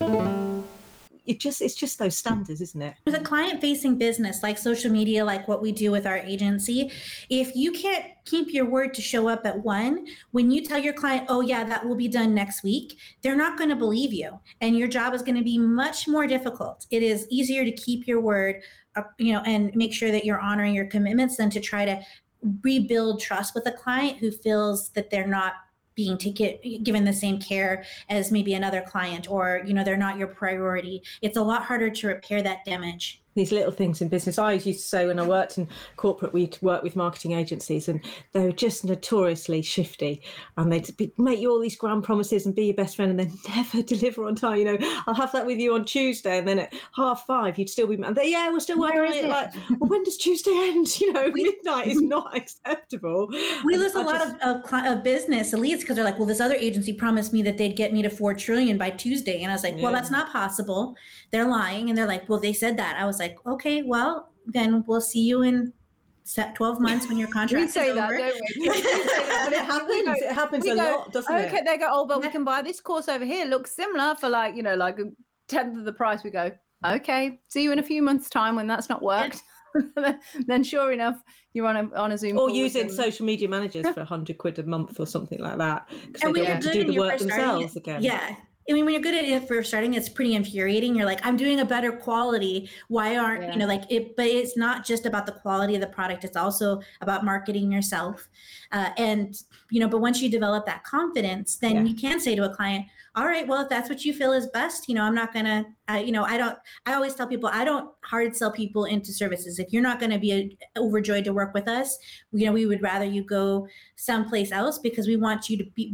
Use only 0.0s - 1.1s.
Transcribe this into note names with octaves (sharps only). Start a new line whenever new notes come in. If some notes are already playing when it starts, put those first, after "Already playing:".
E4
A3
A4
F#3
G3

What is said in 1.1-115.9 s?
it just it's just those standards isn't it? With a client facing business like social media like what we do with our agency. If you can't keep your word to show up at one when you tell your client oh yeah that will be done next week they're not going to believe you and your job is going to be much more difficult. It is easier to keep your word you know and make sure that you're honoring your commitments than to try to rebuild trust with a client who feels that they're not being get given the same care as maybe another client or you know they're not your priority. It's a lot harder to repair that damage these little things in business. I used to say when I worked in corporate, we'd work with marketing agencies and they were just notoriously shifty and they'd be, make you all these grand promises and be your best friend and then never deliver on time. You know, I'll have that with you on Tuesday and then at half five, you'd still be, and they, yeah, we're still working on it. it. Like, well, when does Tuesday end? You know, midnight is not acceptable. We lose a lot just, of, of, of, business leads because they're like, well, this other agency promised me that they'd get me to 4 trillion by Tuesday. And I was like, yeah. well, that's not possible. They're lying. And they're like, well, they said that. I was like, like, okay, well, then we'll see you in 12 months when your contract we say is that, over. Don't we? we that, but it happens. It happens a go, lot, doesn't okay, it? Okay, they go, oh, but we can buy this course over here. Looks similar for like, you know, like a tenth of the price. We go, okay, see you in a few months' time when that's not worked. then sure enough, you're on a on a Zoom. Or using social media managers for hundred quid a month or something like that. Because they don't have to do the work themselves again. Yeah. I mean, when you're good at it for starting, it's pretty infuriating. You're like, I'm doing a better quality. Why aren't yeah. you know like it? But it's not just about the quality of the product. It's also about marketing yourself. Uh, and you know, but once you develop that confidence, then yeah. you can say to a client, "All right, well, if that's what you feel is best, you know, I'm not gonna, uh, you know, I don't. I always tell people, I don't hard sell people into services. If you're not going to be a, overjoyed to work with us, you know, we would rather you go someplace else because we want you to be,